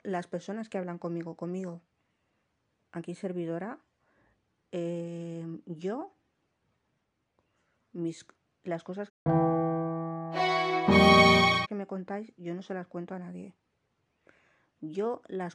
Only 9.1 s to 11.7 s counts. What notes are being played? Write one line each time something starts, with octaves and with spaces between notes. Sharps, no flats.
E3 G5
E4 F#4
F2 A#2 G3 D#5 G5 C#6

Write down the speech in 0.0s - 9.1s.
las personas que hablan conmigo, conmigo, aquí servidora, eh, yo, mis, las cosas